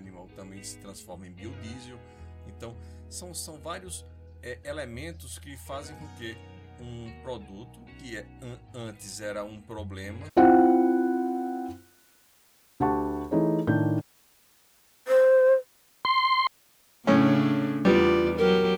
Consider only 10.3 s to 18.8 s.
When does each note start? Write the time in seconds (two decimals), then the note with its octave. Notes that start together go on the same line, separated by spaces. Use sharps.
10.37 C4 E4 F4 F#5
12.80 D2 G4 F#5 A5 C#6
13.31 E3 A3 D#4 G#4 C#5
13.67 A2 D#3 D4 G6
15.08 C5
16.05 C6
17.07 A2 C#3 A3 C#4 D4
17.85 E2 G3 B3 F4 D5
18.38 F#3 G4 A#4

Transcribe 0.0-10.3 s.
animal também se transforma em biodiesel. Então são, são vários é, elementos que fazem com que um produto que é, antes era um problema